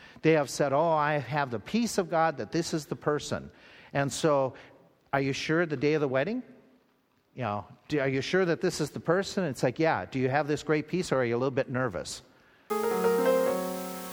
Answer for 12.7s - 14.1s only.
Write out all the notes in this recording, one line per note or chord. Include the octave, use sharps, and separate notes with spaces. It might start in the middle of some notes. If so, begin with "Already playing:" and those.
Already playing: A3 G#4
A#4
F#3
A#4
C4
C5
F#3 C#5